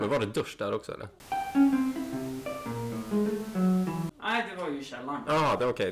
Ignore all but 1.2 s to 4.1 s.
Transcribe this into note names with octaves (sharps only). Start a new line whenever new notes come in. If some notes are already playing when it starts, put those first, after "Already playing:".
G5
C#4
C4
E4
C3
D5
A#2
A2
G#3
A3
F#3
E3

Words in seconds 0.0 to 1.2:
Men var det dusch där också eller?